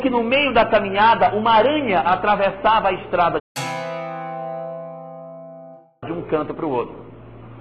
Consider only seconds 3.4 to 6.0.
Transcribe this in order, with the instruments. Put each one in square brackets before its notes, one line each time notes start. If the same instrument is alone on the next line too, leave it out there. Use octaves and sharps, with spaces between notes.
[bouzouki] E3 B3 C4